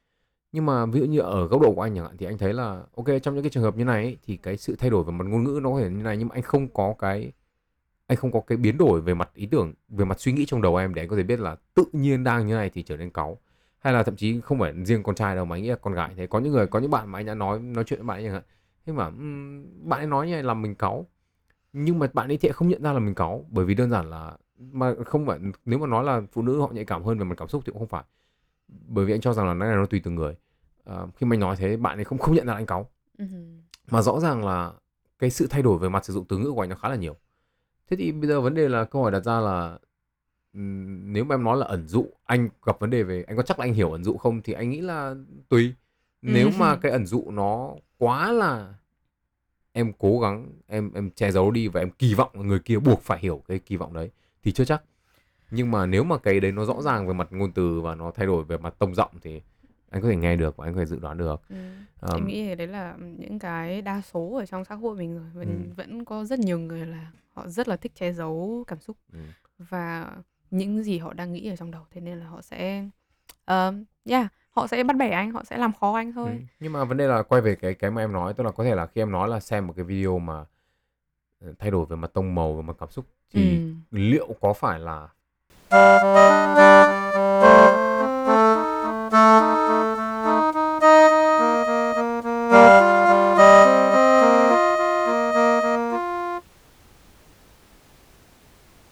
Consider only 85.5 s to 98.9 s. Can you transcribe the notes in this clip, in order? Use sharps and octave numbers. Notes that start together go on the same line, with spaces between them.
G3 F5
G3
D#5
D4
G3 D5
G3
G3
A3 C5
A3
C4
A3 A4
D#4
A3
A3 A4
D#4
A3
A3
D#4
D#4
D#4 D#5
D#4
A#3
A#3
A#3
A#3
G3 F5
F4
G3
G3 D#5
C4
C4
A#3
F4
F4
A#3
A#3
A#3
F4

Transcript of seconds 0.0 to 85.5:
Nhưng mà ví dụ như ở góc độ của anh chẳng hạn thì anh thấy là ok trong những cái trường hợp như này ấy, thì cái sự thay đổi về mặt ngôn ngữ nó có thể như này nhưng mà anh không có cái anh không có cái biến đổi về mặt ý tưởng về mặt suy nghĩ trong đầu em để anh có thể biết là tự nhiên đang như này thì trở nên cáu hay là thậm chí không phải riêng con trai đâu mà anh nghĩ là con gái. Thế có những người có những bạn mà anh đã nói nói chuyện với bạn ấy chẳng hạn. Thế mà "Ừm, bạn ấy nói như này làm mình cáu. Nhưng mà bạn ấy thì không nhận ra là mình cáu. Bởi vì đơn giản là mà không phải nếu mà nói là phụ nữ họ nhạy cảm hơn về mặt cảm xúc thì cũng không phải. Bởi vì anh cho rằng là cái này nó tùy từng người. Ờ, khi mà anh nói thế bạn ấy không không nhận ra là anh cáu. Mhm. mà rõ ràng là cái sự thay đổi về mặt sử dụng từ ngữ của anh nó khá là nhiều. Thế thì bây giờ vấn đề là câu hỏi đặt ra là nếu mà em nói là ẩn dụ anh gặp vấn đề về anh có chắc là anh hiểu ẩn dụ không thì anh nghĩ là tùy nếu mà cái ẩn dụ nó quá là em cố gắng em em che giấu đi và em kỳ vọng người kia buộc phải hiểu cái kỳ vọng đấy thì chưa chắc nhưng mà nếu mà cái đấy nó rõ ràng về mặt ngôn từ và nó thay đổi về mặt tông giọng thì anh có thể nghe được và anh có thể dự đoán được Ừ. Ờm, Em nghĩ đấy là những cái đa số ở trong xã hội mình rồi vẫn, Ừ. vẫn có rất nhiều người là họ rất là thích che giấu cảm xúc ừ. và những gì họ đang nghĩ ở trong đầu thế nên là họ sẽ uh, yeah họ sẽ bắt bẻ anh họ sẽ làm khó anh thôi Ừ. Nhưng mà vấn đề là quay về cái cái mà em nói tức là có thể là khi em nói là xem một cái video mà ờ, thay đổi về mặt tông màu về mặt cảm xúc thì Ừ. liệu có phải là